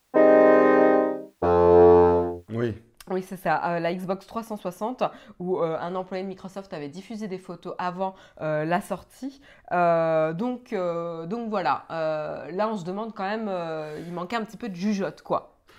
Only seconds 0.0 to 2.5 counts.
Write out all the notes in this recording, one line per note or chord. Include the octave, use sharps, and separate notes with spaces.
D#3 G3 G#3 C4 D#4
F2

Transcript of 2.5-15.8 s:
Oui. Oui, c'est ça, euh, la Xbox 360, où euh, un employé de Microsoft avait diffusé des photos avant euh, la sortie. donc, donc voilà, là on se demande quand même, il manquait un petit peu de jugeote, quoi.